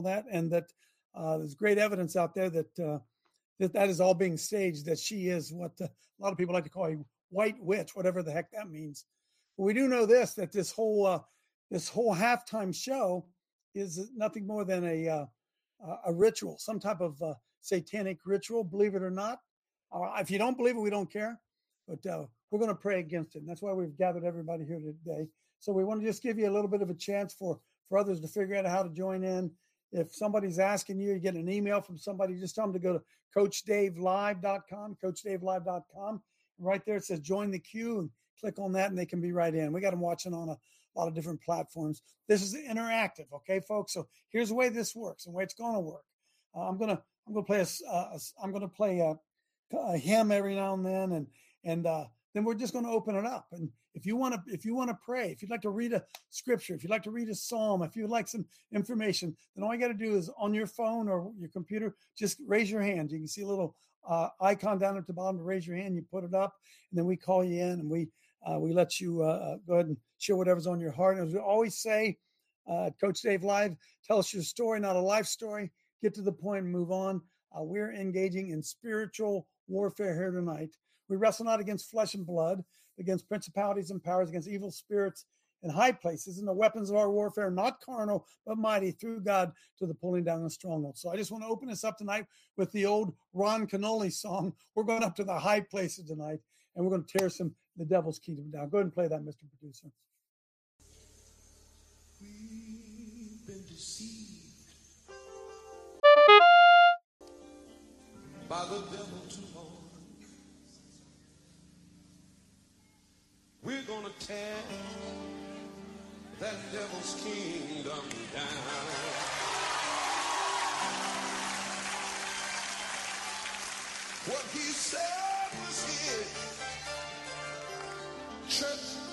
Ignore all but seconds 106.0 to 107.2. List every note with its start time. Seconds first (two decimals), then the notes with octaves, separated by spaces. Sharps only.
106.04 D5
106.16 D5
106.28 G#4
106.40 F5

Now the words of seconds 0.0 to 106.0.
that, and that uh, there's great evidence out there that uh, that that is all being staged. That she is what uh, a lot of people like to call a white witch, whatever the heck that means. But we do know this that this whole uh, this whole halftime show is nothing more than a uh, a ritual, some type of uh, satanic ritual. Believe it or not. If you don't believe it, we don't care. But we're going to pray against it. And that's why we've gathered everybody here today. So we want to just give you a little bit of a chance for for others to figure out how to join in. If somebody's asking you, you get an email from somebody, just tell them to go to CoachDaveLive.com, CoachDaveLive.com. Right there it says join the queue and click on that and they can be right in. We got them watching on a lot of different platforms. This is interactive, okay, folks? So here's the way this works and the way it's going to work. Uh, I'm gonna I'm gonna play a, uh, I'm gonna play a, a hymn every now and then, and and uh, then we're just going to open it up. And if you want to, if you want to pray, if you'd like to read a scripture, if you'd like to read a psalm, if you'd like some information, then all you got to do is on your phone or your computer, just raise your hand. You can see a little uh, icon down at the bottom to raise your hand. You put it up, and then we call you in and we uh, we let you uh, go ahead and share whatever's on your heart. And as we always say, uh, Coach Dave Live, tell us your story, not a life story. Get to the point and move on. Uh, we're engaging in spiritual warfare here tonight. We wrestle not against flesh and blood, against principalities and powers, against evil spirits in high places. And the weapons of our warfare are not carnal, but mighty through God to the pulling down of strongholds. So I just want to open this up tonight with the old Ron Kenoly song. We're going up to the high places tonight, and we're going to tear some the devil's kingdom down. Go ahead and play that, Mr. Producer. We've been deceived